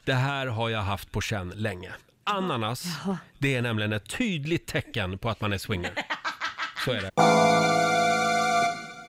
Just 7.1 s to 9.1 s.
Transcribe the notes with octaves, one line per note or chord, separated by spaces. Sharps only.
A1 G#2 E3 F5 F#5 D6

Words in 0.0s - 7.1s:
Det här har jag haft på känn länge. Ananas, det är nämligen ett tydligt tecken på att man är swinger. Så är det.